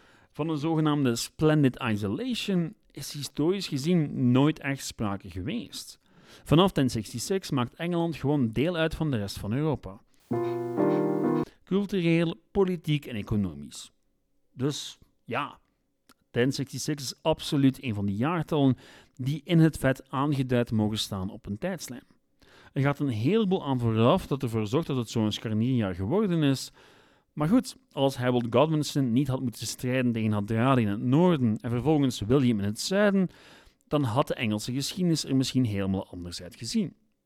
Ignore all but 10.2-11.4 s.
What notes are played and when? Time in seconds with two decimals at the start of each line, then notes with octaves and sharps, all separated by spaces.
10.31 B2 B3 F4
10.77 D#3 G3 D4 F4
11.23 D#3 B3 F4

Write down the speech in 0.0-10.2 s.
Van een zogenaamde splendid isolation is historisch gezien nooit echt sprake geweest. Vanaf 1066 maakt Engeland gewoon deel uit van de rest van Europa.